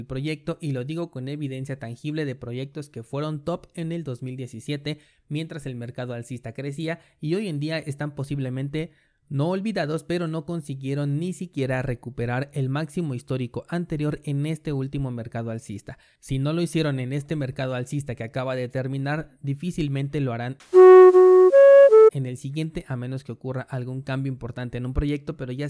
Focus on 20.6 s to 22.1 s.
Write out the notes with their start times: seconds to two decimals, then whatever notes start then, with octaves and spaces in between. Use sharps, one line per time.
20.74 F#4
21.13 F#4
21.52 C#5
21.91 A4